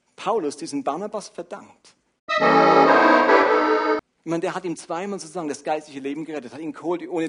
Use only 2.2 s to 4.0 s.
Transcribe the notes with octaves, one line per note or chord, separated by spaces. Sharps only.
D#5 E5 D#6 E6
E3 G3 A#3 C#4 A4 D#5
B3 D#4 E4 C5 C#5
D4 E4 G4 A4 B4 C#5
D#4 A4